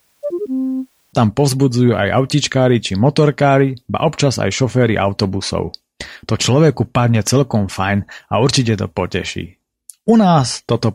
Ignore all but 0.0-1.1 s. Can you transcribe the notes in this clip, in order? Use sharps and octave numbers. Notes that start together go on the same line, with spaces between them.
D5
F4
G#4
C4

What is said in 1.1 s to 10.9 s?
tam pozbudzujú aj autičkári či motorkári, ba občas aj šoféry autobusov. To človeku padne celkom fajn a určite to poteší. U nás toto